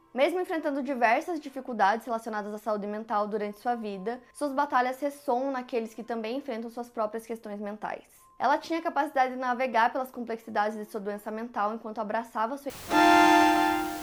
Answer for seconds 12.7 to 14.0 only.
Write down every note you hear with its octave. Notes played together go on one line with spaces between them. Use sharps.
D#4 F4 F5 G5 A5